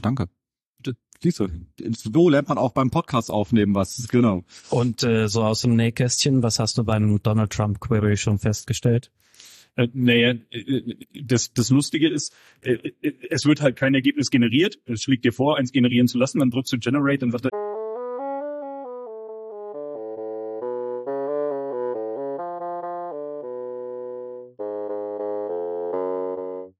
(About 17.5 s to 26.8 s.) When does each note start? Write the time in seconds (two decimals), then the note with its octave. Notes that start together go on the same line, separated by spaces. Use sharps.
17.53 G#3
17.74 A3
17.96 B3
18.19 C#4
18.41 D4
18.62 C#4
18.85 B3
19.07 A3
19.29 A3
19.51 G#3
19.74 D3
19.96 A2
20.17 A2
20.61 B2
21.07 C#3
21.28 D3
21.51 C#3
21.72 B2
21.94 A2
22.17 C#3
22.39 F3
22.61 F3
22.83 F3
23.12 D3
23.43 B2
24.59 G#2
24.89 G#2
25.19 G#2
25.49 F2
25.93 F#2
26.37 F#2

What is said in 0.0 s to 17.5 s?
Danke. Siehst du, so lernt man auch beim Podcast aufnehmen was, genau. Und äh, so aus dem Nähkästchen, was hast du beim Donald Trump Query schon festgestellt? Äh, naja, äh, das, das Lustige ist, äh, es wird halt kein Ergebnis generiert. Es schlägt dir vor, eins generieren zu lassen, dann drückst du Generate und sagt er,